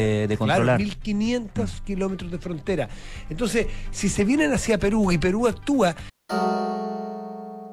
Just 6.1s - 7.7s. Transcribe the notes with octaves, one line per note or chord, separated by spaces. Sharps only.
F#3 G#3 A3 A#4